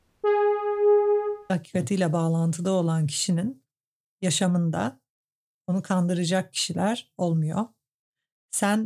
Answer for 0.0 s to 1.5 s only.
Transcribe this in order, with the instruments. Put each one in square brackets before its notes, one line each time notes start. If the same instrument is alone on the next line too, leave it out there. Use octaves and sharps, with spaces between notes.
[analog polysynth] G#4